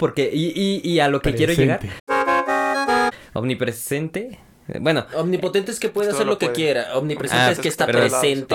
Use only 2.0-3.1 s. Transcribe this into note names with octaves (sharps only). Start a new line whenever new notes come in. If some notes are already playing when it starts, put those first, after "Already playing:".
C#4 G#4 A#4 C5 C#5
C#4 F4 C5 C#5
C#4 G4 D#5
C#4 G#5
B3 G#4 A#4 G#5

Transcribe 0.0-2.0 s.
Porque, y, y, y a lo que quiero llegar,